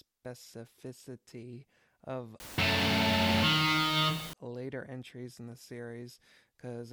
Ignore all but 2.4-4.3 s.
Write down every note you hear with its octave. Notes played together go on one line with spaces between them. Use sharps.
F#2 A3
D#3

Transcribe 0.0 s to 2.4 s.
specificity of